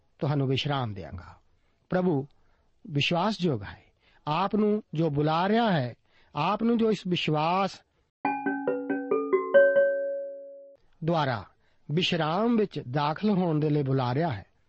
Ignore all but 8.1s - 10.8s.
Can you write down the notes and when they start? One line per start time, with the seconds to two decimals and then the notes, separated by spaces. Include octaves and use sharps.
8.25 C#4 G#5
8.46 C#4
8.68 B4
8.90 C#4
9.11 A4
9.33 F#4
9.54 C#5
9.76 C#5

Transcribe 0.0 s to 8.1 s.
ਤੁਹਾਨੂੰ ਵਿਸ਼ਰਾਮ ਦੇਵਾਂਗਾ ਪ੍ਰਭੂ, ਵਿਸ਼ਵਾਸਯੋਗ ਹੈ। ਆਪ ਨੂੰ ਜੋ ਬੁਲਾ ਰਿਹਾ ਹੈ, ਆਪ ਨੂੰ ਜੋ ਇਸ ਵਿਸ਼ਵਾਸ